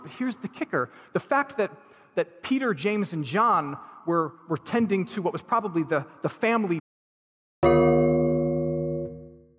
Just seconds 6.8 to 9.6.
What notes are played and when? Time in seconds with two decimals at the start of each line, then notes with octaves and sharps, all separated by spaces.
7.63 D2 D#3 B3 F4 A#4 C#5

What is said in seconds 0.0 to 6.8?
But here's the kicker the fact that, that Peter, James, and John were, were tending to what was probably the, the family